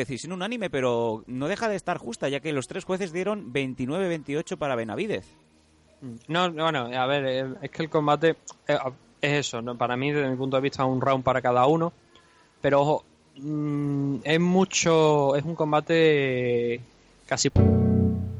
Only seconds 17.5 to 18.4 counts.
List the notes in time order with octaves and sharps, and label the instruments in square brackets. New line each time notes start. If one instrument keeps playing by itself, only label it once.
[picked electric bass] F#2 B2 A3